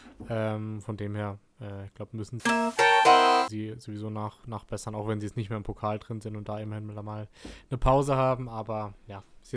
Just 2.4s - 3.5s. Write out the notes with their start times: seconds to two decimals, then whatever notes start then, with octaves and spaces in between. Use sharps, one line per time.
2.45 A#3 E5
2.79 A#4 C#5 G5 A5
3.05 C4 E4 A#4 D#5 F#5 C6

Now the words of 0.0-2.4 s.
Ähm, von dem her, äh, ich glaube, müssen